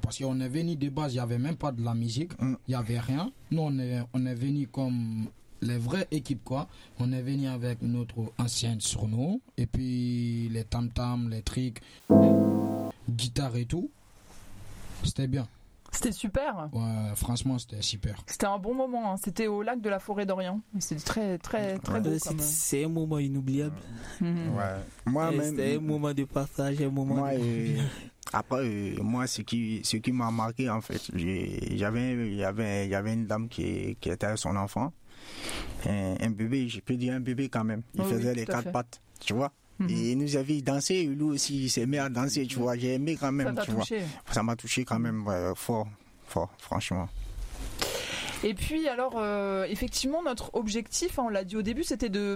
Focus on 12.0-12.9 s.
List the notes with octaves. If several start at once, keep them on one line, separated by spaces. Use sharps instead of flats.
G#2 E3 A3 C4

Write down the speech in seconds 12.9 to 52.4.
guitare et tout. C'était bien. C'était super. Ouais, franchement, c'était super. C'était un bon moment. hein. C'était au lac de la Forêt d'Orient. C'était très, très, très beau. Euh, c'est- un moment inoubliable. Mhm. Ouais. Moi, Et même. C'était un moment de partage, un moment Moi, de... euh, après, euh, moi, ce qui, ce qui m'a marqué, en fait, j'avais, il y avait, il y avait une dame qui, qui était avec son enfant. Un, un bébé, je peux dire un bébé quand même. Il Oh faisait les quatre fait. pattes, tu vois. Mhm. Et il nous avait dansé, lui aussi, il s'est mis à danser, tu vois. J'ai aimé quand Ça même, t'a tu vois. touché. Ça m'a touché quand même ouais, fort, fort, franchement. Et puis, alors, euh, effectivement, notre objectif, hein, on l'a dit au début, c'était de